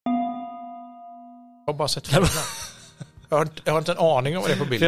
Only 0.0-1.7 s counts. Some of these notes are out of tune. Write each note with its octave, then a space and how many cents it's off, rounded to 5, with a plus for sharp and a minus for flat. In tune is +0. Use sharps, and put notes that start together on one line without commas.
B3 +0 F5 +0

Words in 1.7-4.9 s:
har bara sett filmerna. jag, har, inte- jag har inte en aning om vad det är på bilden.